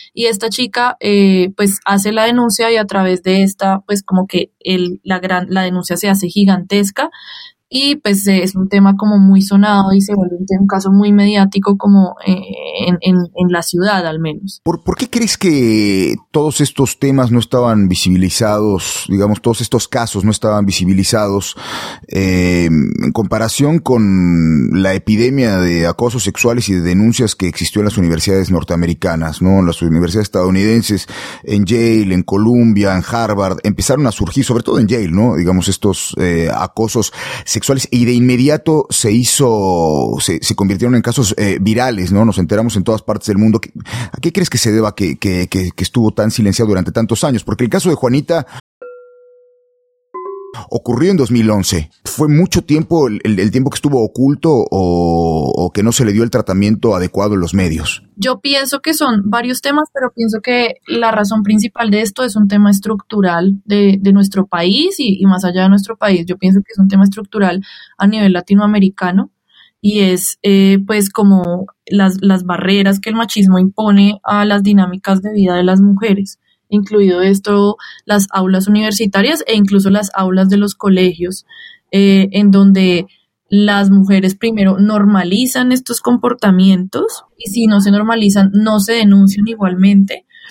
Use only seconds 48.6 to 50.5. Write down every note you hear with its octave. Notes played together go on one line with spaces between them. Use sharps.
B4
F#4
G4